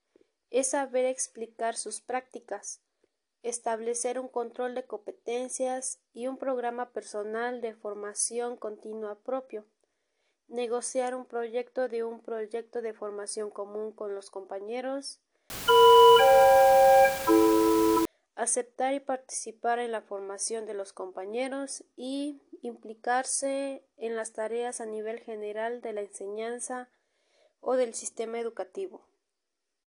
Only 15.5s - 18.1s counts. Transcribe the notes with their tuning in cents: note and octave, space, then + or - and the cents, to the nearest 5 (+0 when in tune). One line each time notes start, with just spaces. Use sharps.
A#4 -5 B5 +0
C#5 -45 G5 +0
E4 +0 A4 -15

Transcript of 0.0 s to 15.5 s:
Es saber explicar sus prácticas, establecer un control de competencias y un programa personal de formación continua propio, negociar un proyecto de un proyecto de formación común con los compañeros,